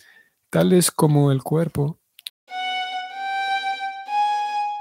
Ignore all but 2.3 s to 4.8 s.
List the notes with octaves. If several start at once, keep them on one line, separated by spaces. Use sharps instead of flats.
F#5
G5
G#5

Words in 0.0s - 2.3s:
tales como el cuerpo,